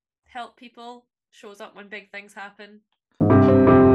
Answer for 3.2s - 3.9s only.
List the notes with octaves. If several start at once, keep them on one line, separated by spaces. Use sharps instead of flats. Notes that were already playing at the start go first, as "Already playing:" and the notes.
G#2
G2 C3
C4
F2 C3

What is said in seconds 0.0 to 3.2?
help people. Shows up when big things happen.